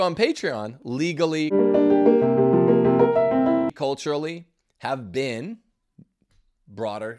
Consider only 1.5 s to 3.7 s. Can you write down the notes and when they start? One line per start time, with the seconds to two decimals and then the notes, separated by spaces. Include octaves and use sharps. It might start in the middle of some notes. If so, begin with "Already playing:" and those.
Already playing: G3 D4 G4
1.59 A#3
1.74 D4
1.90 G4
2.06 A#3
2.21 C3
2.37 C3
2.53 F3
2.68 A#3
2.84 C3
2.99 A#4
3.16 E5
3.31 C4
3.46 E4